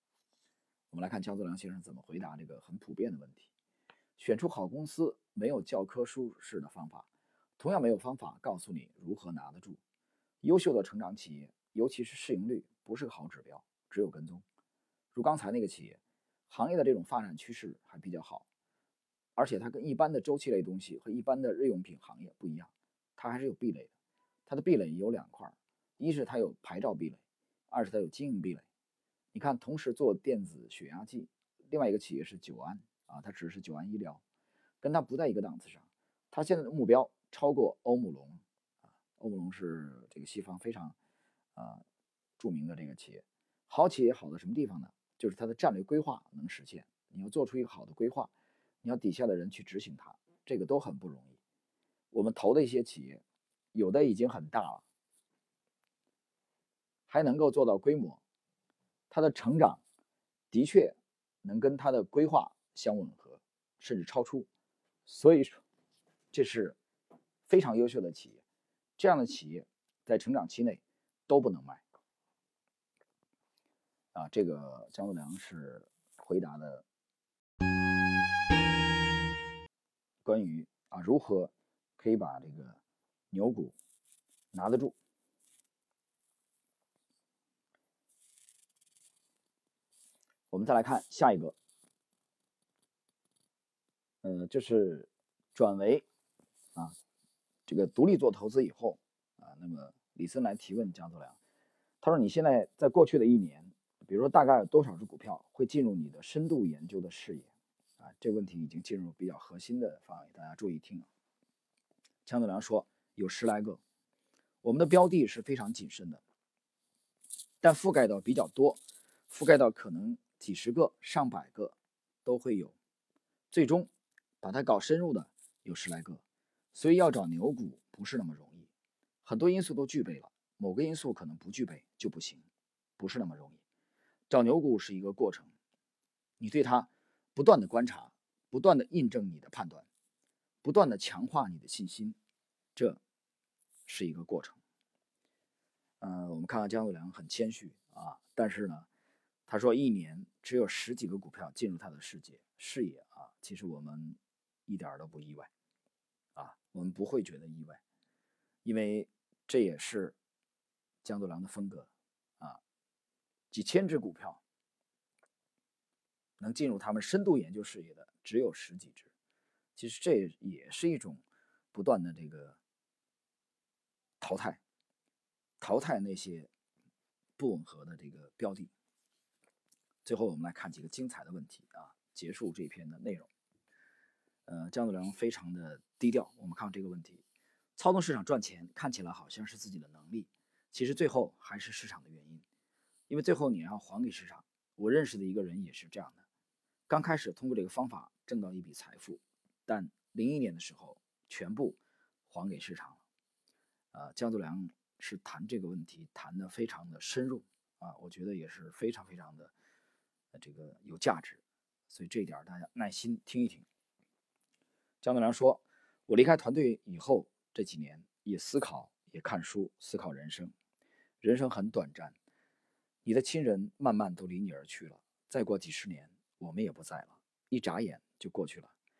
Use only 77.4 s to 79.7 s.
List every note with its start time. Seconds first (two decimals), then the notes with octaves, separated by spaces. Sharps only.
77.61 F#2 G#5
78.50 D#2 E3 D4 A#4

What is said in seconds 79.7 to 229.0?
关于啊如何可以把这个牛股拿得住。我们再来看下一个，呃，就是转为啊。这个独立做投资以后啊，那么李森来提问江泽良，他说：“你现在在过去的一年，比如说大概有多少只股票会进入你的深度研究的视野？”这问题已经进入比较核心的范围，大家注意听啊。江泽良说：“有十来个，我们的标的是非常谨慎的，但覆盖到比较多，覆盖到可能几十个、上百个都会有，最终把它搞深入的有十来个。”所以要找牛股不是那么容易，很多因素都具备了，某个因素可能不具备就不行，不是那么容易。找牛股是一个过程，你对它不断的观察，不断的印证你的判断，不断的强化你的信心，这是一个过程。嗯，我们看到江泽良很谦虚啊，但是呢，他说一年只有十几个股票进入他的世界视野啊，其实我们一点都不意外啊。我们不会觉得意外，因为这也是江泽良的风格啊。几千只股票能进入他们深度研究视野的只有十几只，其实这也是一种不断的这个淘汰，淘汰那些不吻合的这个标的。最后，我们来看几个精彩的问题啊，结束这篇的内容。呃，江子良非常的低调。我们看这个问题：操纵市场赚钱，看起来好像是自己的能力，其实最后还是市场的原因。因为最后你要还给市场。我认识的一个人也是这样的，刚开始通过这个方法挣到一笔财富，但零一年的时候全部还给市场了。呃，江泽良是谈这个问题谈的非常的深入啊，我觉得也是非常非常的这个有价值，所以这一点大家耐心听一听。江德良说：“我离开团队以后，这几年也思考，也看书，思考人生。人生很短暂，你的亲人慢慢都离你而去了。再过几十年，我们也不在了，一眨眼就过去了。